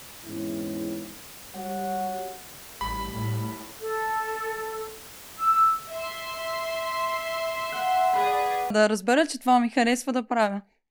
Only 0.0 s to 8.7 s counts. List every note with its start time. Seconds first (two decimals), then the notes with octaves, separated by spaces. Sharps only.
0.24 E2 G#2 E3 C4 C#4 E4
1.54 G3 F#4 C#5 F#5
2.81 A1 G3 B5
3.13 A2
3.80 A4
5.40 E6
5.91 E5 C6
7.72 F#5
8.13 G#4 B4 D5 B5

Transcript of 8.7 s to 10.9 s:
да разбера, че това ми харесва да правя.